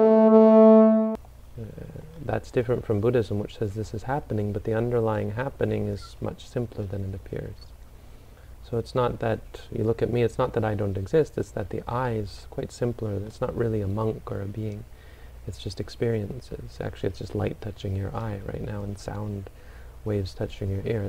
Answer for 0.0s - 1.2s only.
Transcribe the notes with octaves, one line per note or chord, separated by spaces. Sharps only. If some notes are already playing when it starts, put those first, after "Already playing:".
Already playing: A3
A3